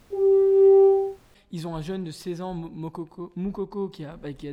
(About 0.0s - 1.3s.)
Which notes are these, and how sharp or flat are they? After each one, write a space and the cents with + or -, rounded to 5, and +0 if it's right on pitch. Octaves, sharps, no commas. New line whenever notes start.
G4 -10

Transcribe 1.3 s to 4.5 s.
Ils ont un jeune de 16 ans, Mo- Mokoko, Moukoko, qui a, bah, qui a